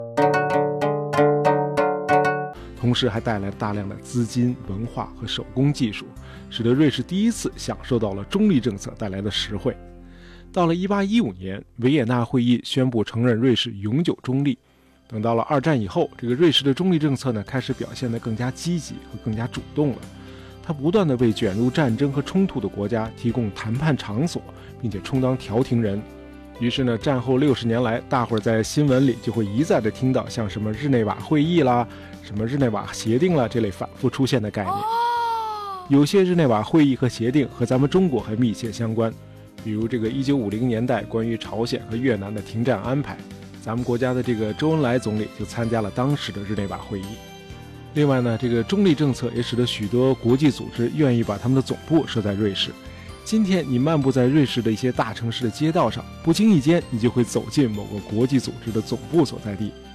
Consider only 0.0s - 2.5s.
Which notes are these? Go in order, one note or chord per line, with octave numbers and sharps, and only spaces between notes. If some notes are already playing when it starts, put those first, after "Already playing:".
Already playing: A#2
D3 F#3 D#4
F#4
D3 F#3
D3 G#3
D3 G#3 F4
D3 F#3 D#4
D3 F#3 F4
D3 F#3 F#4
F#4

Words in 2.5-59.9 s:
同时还带来大量的资金、文化和手工技术，使得瑞士第一次享受到了中立政策带来的实惠。到了1815年，维也纳会议宣布承认瑞士永久中立。等到了二战以后，这个瑞士的中立政策呢开始表现得更加积极和更加主动了。他不断地为卷入战争和冲突的国家提供谈判场所，并且充当调停人。于是呢，战后六十年来，大伙儿在新闻里就会一再地听到像什么日内瓦会议啦、什么日内瓦协定啦这类反复出现的概念。有些日内瓦会议和协定和咱们中国还密切相关，比如这个一九五零年代关于朝鲜和越南的停战安排，咱们国家的这个周恩来总理就参加了当时的日内瓦会议。另外呢，这个中立政策也使得许多国际组织愿意把他们的总部设在瑞士。今天你漫步在瑞士的一些大城市的街道上，不经意间你就会走进某个国际组织的总部所在地。